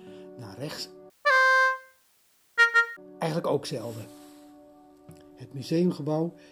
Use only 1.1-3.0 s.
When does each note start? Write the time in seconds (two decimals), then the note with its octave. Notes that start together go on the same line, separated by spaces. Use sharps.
1.26 D5
1.30 C5
2.59 A#4
2.74 A#4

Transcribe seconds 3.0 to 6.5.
eigenlijk ook zelden. Het museumgebouw